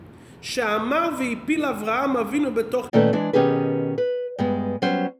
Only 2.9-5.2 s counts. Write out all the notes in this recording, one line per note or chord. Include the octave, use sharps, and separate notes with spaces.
A#2 D#3 A3 C#4 A4 B4
E3 G#3 D4
B2 D#3 C#4 G4 G#4 B4
B4
G2 G#3 B3
F#3 G3 B3 C#4 C5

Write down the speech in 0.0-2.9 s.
שאמר והפיל אברהם אבינו בתוך